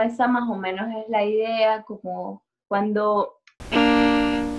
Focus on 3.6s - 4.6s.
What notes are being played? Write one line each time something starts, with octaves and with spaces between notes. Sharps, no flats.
A#3 D4